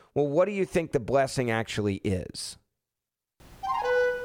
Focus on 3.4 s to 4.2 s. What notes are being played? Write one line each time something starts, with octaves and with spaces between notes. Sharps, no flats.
G5
C6
A#5
G#5
B4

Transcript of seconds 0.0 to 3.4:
Well, what do you think the blessing actually is?